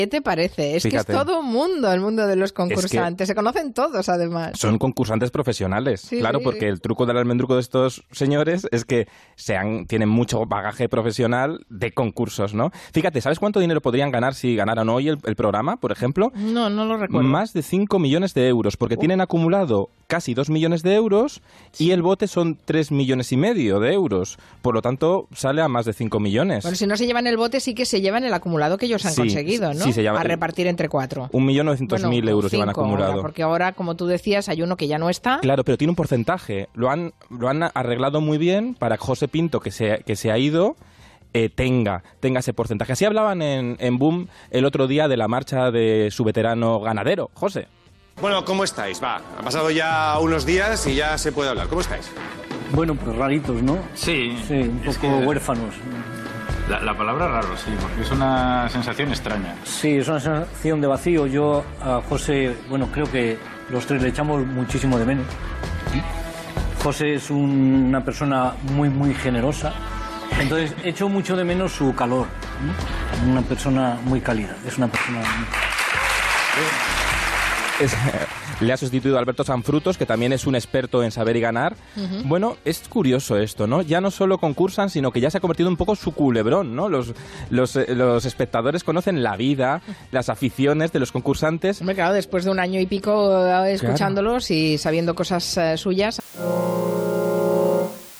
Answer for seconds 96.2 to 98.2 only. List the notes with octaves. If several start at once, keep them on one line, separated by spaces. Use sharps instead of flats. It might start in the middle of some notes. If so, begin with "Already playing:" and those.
A#2 F3 F#3 G#3 F5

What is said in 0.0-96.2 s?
¿Qué te parece? Es Fíjate. que es todo un mundo el mundo de los concursantes. Se conocen todos, además. Son concursantes profesionales, Sí, claro, sí. porque el truco del almendruco de estos señores es que sean, tienen mucho bagaje profesional de concursos, ¿no? Fíjate, ¿sabes cuánto dinero podrían ganar si ganaran hoy el, el programa, por ejemplo? No, no lo recuerdo. Más de 5 millones de euros, porque tienen acumulado casi 2 millones de euros y el bote son 3 millones y medio de euros. Por lo tanto, sale a más de 5 millones. Bueno, si no se llevan el bote, sí que se llevan el acumulado que ellos han conseguido, ¿no? Sí, se llama- a repartir entre cuatro. Un millón novecientos Bueno, mil euros llevan cinco acumulado. ahora, porque ahora, como tú decías, hay uno que ya no está. Claro, pero tiene un porcentaje. Lo han, lo han arreglado muy bien para que José Pinto, que se, que se ha ido, eh, tenga, tenga ese porcentaje. Así hablaban en, en Boom el otro día de la marcha de su veterano ganadero, José. Bueno, ¿cómo estáis? Va, han pasado ya unos días y ya se puede hablar. ¿Cómo estáis? Bueno, pues raritos, ¿no? Sí, Sí, un es poco que huérfanos. La, la palabra raro, sí, porque es una sensación extraña. Sí, es una sensación de vacío. Yo a José, bueno, creo que los tres le echamos muchísimo de menos. José es un- una persona muy, muy generosa. Entonces, echo mucho de menos su calor. Una persona muy cálida. Es una persona... Es- le ha sustituido a Alberto Sanfrutos, que también es un experto en saber y ganar. Bueno, es curioso esto, ¿no? Ya no solo concursan, sino que ya se ha convertido un poco su culebrón, ¿no? Los, los, eh, los espectadores conocen la vida, las aficiones de los concursantes. Hombre, claro, después de un año y pico eh, escuchándolos y sabiendo cosas eh, suyas,